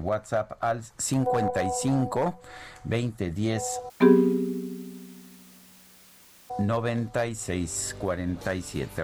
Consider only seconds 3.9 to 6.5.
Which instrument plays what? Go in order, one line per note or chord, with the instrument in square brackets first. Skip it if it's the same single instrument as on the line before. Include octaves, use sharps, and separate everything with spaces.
[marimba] F#3 B3 C4 G4 G#4